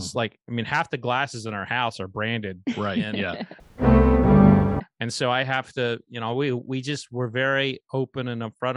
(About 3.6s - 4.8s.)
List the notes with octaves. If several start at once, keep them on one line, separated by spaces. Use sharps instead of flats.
C2 A3 B3 C4
G1 D2 G2 C#3 G3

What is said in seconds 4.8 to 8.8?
And so I have to, you know, we we just were very open and upfront